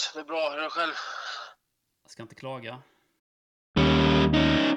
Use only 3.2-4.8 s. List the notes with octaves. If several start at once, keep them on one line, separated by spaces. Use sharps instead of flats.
D#2 G3 C#4
C#4 D#4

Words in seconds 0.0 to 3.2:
Det är bra. Hur är det själv? Jag ska inte klaga.